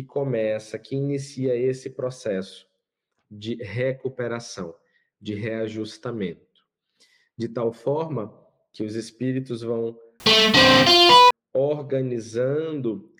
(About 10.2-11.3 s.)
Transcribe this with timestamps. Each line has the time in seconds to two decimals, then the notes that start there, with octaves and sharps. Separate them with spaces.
10.27 A3
10.54 D3 C4
10.87 F4
11.09 B4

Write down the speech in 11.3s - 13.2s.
organizando